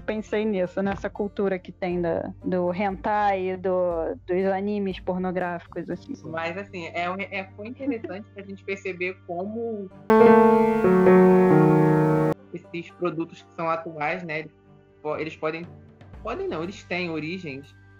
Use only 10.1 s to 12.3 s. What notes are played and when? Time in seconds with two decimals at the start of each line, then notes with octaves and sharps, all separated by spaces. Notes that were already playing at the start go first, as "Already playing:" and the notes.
Already playing: A3
10.20 A#3
10.26 A3
10.84 F#3
11.06 F#3
11.50 D#3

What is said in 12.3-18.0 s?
esses produtos que são atuais, né? Eles, eles podem... Podem não, eles têm origens